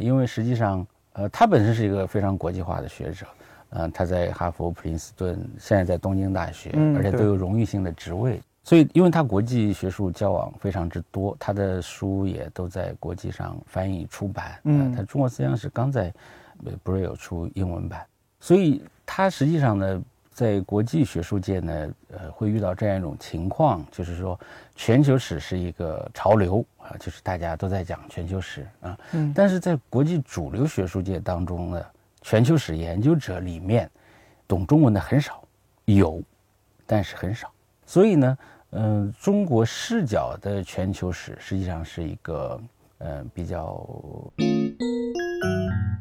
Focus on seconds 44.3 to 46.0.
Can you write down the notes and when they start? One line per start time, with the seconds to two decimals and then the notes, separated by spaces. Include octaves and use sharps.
44.39 D#3 A3 C#4 F4
44.80 B3 A#4
45.15 F4 G#6
45.41 G2 D#3 F#3 F#4 E5 F#6
45.68 F#2 A2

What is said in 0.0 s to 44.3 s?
因为实际上呃他本身是一个非常国际化的学者。嗯，他在哈佛、普林斯顿，现在在东京大学，而且都有荣誉性的职位。所以，因为他国际学术交往非常之多，他的书也都在国际上翻译出版。嗯，他《中国思想史》刚在，不是有出英文版，所以他实际上呢，在国际学术界呢，呃，会遇到这样一种情况，就是说，全球史是一个潮流啊，就是大家都在讲全球史啊。嗯。但是在国际主流学术界当中呢，全球史研究者里面，懂中文的很少，有，但是很少。所以呢，嗯，中国视角的全球史实际上是一个，呃，比较，